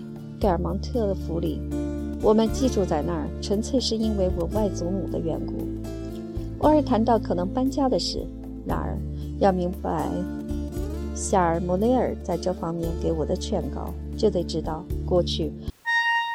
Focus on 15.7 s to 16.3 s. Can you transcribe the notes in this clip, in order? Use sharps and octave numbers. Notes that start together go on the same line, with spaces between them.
A#5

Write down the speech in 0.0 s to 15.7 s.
盖尔蒙特的府里，我们寄住在那儿，纯粹是因为我外祖母的缘故。偶尔谈到可能搬家的事，然而要明白夏尔·莫雷尔在这方面给我的劝告，就得知道过去